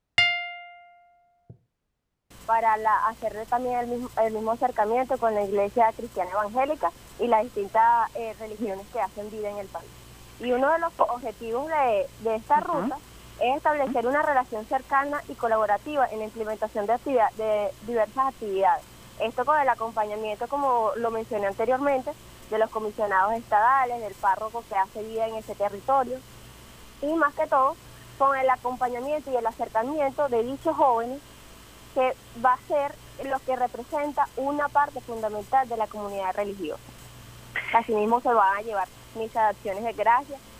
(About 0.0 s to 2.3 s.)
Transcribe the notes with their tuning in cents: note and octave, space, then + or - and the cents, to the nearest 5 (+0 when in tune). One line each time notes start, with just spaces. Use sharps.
F5 +5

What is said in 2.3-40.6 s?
para la, hacer también el mismo, el mismo acercamiento con la iglesia cristiana evangélica y las distintas eh, religiones que hacen vida en el país. Y uno de los objetivos de, de esta ruta es establecer una relación cercana y colaborativa en la implementación de, actividad, de diversas actividades esto con el acompañamiento, como lo mencioné anteriormente, de los comisionados estadales, del párroco que hace vida en ese territorio y más que todo con el acompañamiento y el acercamiento de dichos jóvenes que va a ser lo que representa una parte fundamental de la comunidad religiosa. Asimismo se van a llevar misas de acciones de gracia